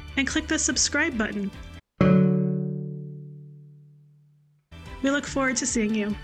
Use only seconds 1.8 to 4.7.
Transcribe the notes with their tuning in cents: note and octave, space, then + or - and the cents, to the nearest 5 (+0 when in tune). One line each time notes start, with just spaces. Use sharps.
D3 +0 F#3 +0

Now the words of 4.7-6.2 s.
We look forward to seeing you.